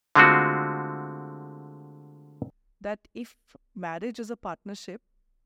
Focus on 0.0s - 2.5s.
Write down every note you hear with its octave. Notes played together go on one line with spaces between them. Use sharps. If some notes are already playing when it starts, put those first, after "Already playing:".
D3 G#3 A3 C4 F4 F#4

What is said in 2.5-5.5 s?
that if marriage is a partnership